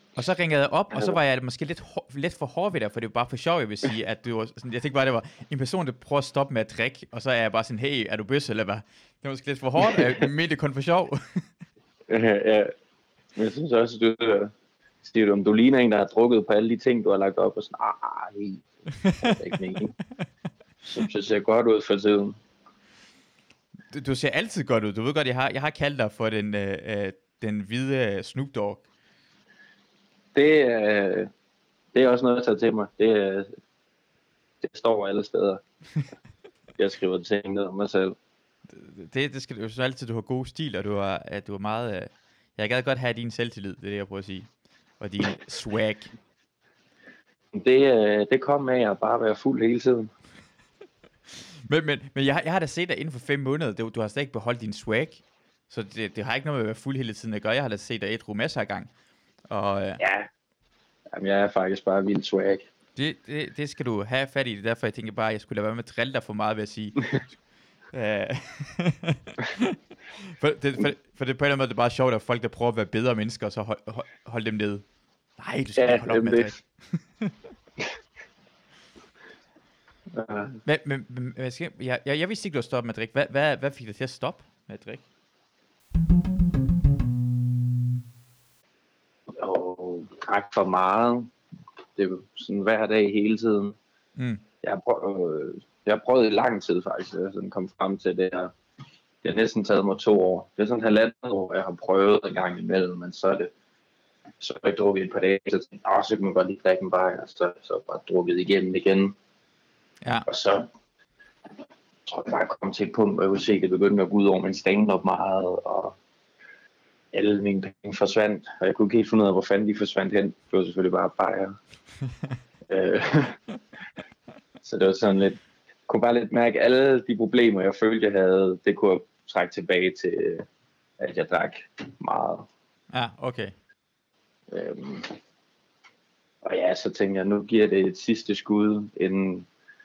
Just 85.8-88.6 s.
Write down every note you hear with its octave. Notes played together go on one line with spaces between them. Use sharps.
E3
F3
F#3
F3
C3
F3
C#3
B2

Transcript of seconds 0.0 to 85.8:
Og så ringede jeg op, og så var jeg måske lidt, hår, lidt for hård ved dig, for det var bare for sjov, jeg vil sige, at du var sådan, jeg tænkte bare, det var en person, der prøver at stoppe med at drikke, og så er jeg bare sådan, hey, er du bøs, eller hvad? Det var måske lidt for hårdt, jeg mente det kun for sjov. Ja, ja. Men jeg synes også, du øh, siger du, om du ligner en, der har drukket på alle de ting, du har lagt op, og sådan, ah, helt. Det er ikke meningen. Så det ser godt ud for tiden. Du, du ser altid godt ud, du ved godt, jeg har, jeg har kaldt dig for den, øh, øh, den hvide Snoop Dogg. Det, øh, det er også noget, jeg tager til mig. Det, øh, det står alle steder. Jeg skriver ting ned om mig selv. Det, det skal du synes altid, du har god stil, og du er, at du er meget... Øh, jeg gad godt have din selvtillid, det er det, jeg prøver at sige. Og din swag. Det, øh, det kom af at bare være fuld hele tiden. Men, men, men jeg, jeg har da set dig inden for fem måneder, du, du har slet ikke beholdt din swag. Så det, det har ikke noget med at være fuld hele tiden at gøre. Jeg har da set dig et masser af gang. Og øh, Ja. Jamen, jeg er faktisk bare vildt swag. det, det, det skal du have fat i. Det er derfor, jeg tænker bare, at jeg skulle lade være med at drille dig for meget ved at sige. Øh, for, det, for, for det på en eller anden måde det er bare sjovt, at folk, der prøver at være bedre mennesker, og så hold, hold, hold dem nede. Nej, du skal Ja, holde op med det- Men, men, men jeg, jeg, jeg vidste ikke, du havde stoppet med at drikke. Hvad, hvad, hvad fik dig til at stoppe med at drikke?